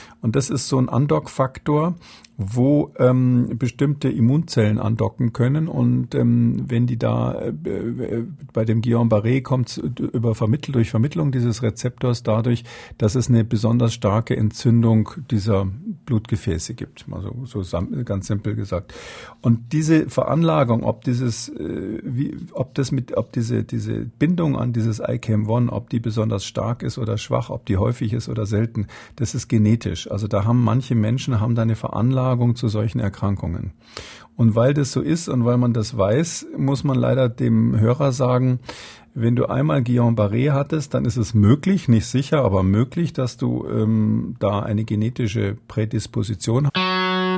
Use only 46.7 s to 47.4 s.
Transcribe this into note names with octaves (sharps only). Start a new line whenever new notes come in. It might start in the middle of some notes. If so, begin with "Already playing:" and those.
F#3